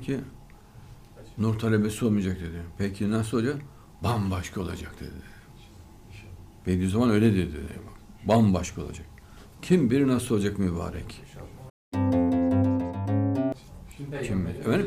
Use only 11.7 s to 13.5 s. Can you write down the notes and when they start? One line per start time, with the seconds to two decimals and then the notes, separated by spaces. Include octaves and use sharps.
11.93 G2 C4
12.12 F2
12.32 F2
12.51 G2
12.64 G2
12.80 F2
12.93 G2
13.07 G#2 C#4
13.35 C3